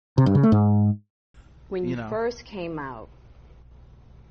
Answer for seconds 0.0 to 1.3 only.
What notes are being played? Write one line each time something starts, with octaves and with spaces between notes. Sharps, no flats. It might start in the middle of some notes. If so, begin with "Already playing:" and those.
C3
G2
C#3
A3
G#2